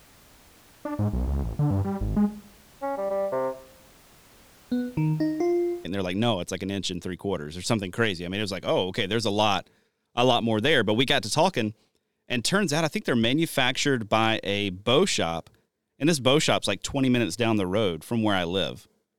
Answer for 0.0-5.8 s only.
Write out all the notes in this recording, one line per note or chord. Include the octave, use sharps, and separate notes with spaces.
D4
G#2
B1
C#2
A1
D3
G2
G3
G#1
G#3
C#4
G3
G3
C3
B3
D#3
D#4
F4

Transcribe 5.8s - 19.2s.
And they're like, no, it's like an inch and three quarters or something crazy. I mean, it was like, oh, okay, there's a lot, a lot more there. But we got to talking, and turns out I think they're manufactured by a bow shop, and this bow shop's like 20 minutes down the road from where I live.